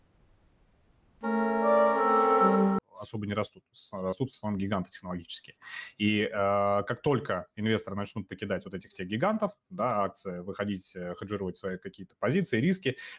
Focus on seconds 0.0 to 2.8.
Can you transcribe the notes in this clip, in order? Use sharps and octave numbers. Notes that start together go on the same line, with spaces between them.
A3 C#4 A#4
D5
C4 A4
G3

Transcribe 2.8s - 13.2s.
особо не растут, растут в основном гиганты технологические. И э, как только инвесторы начнут покидать вот этих тех гигантов, да, акции, выходить, э, хеджировать свои какие-то позиции, риски,